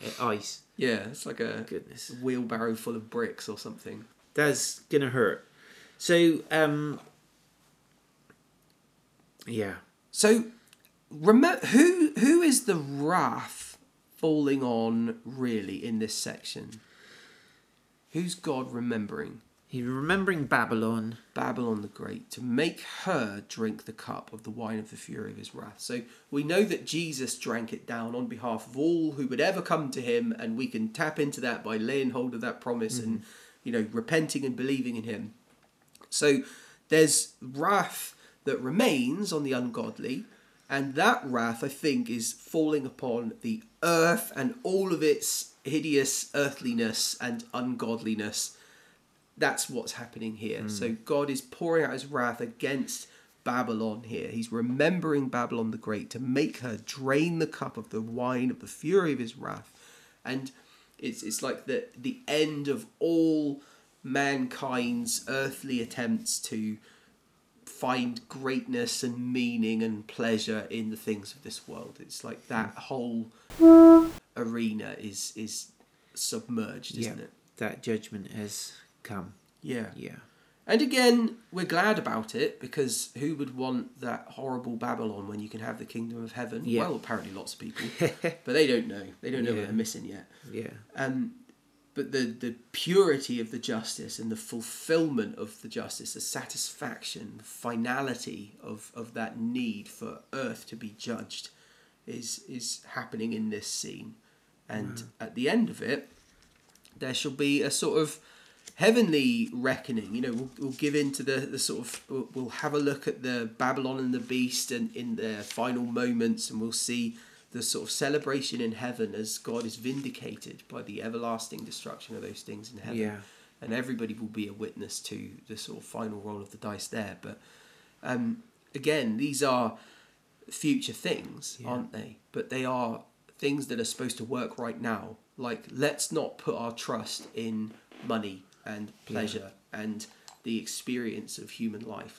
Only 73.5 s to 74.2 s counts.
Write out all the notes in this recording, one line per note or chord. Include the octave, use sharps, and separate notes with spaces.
E4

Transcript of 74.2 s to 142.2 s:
arena is is submerged, isn't yeah, it? that judgment has come. Yeah. Yeah, And again, we're glad about it because who would want that horrible Babylon when you can have the kingdom of heaven? Yeah. Well, apparently lots of people, but they don't know. They don't know Yeah. what they're missing yet. yeah, Um, but the the purity of the justice and the fulfillment of the justice, the satisfaction, the finality of, of that need for earth to be judged, is is happening in this scene, and at the end of it, there shall be a sort of heavenly reckoning. You know, we'll, we'll give in to the, the sort of we'll, we'll have a look at the Babylon and the Beast and in their final moments, and we'll see the sort of celebration in heaven as God is vindicated by the everlasting destruction of those things in heaven. Yeah. And everybody will be a witness to the sort of final roll of the dice there. But um, again, these are future things, Yeah. aren't they? But they are things that are supposed to work right now. Like, let's not put our trust in money and pleasure and the experience of human life.